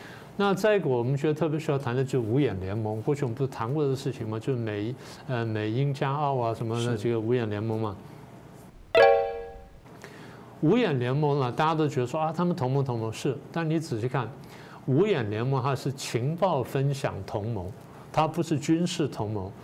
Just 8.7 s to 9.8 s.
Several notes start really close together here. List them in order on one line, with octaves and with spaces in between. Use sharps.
E5 A#4 C#5 G5